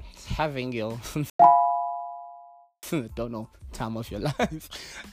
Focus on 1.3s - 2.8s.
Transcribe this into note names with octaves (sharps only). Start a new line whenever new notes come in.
F5 G#5 B5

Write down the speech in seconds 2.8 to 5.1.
don't know time of your life.